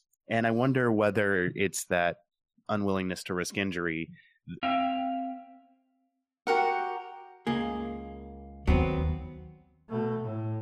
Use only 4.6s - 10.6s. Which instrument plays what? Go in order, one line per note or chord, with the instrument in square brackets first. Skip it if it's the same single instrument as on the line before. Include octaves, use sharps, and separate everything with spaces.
[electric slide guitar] C4 E5 F5 G5
[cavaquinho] F#4 G4 A#4 F#5
[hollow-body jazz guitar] C#2 A#3 G#4
[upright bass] D#2 [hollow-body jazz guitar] F#3 B3 C4
[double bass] B2 A3
A2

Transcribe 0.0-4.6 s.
And I wonder whether it's that unwillingness to risk injury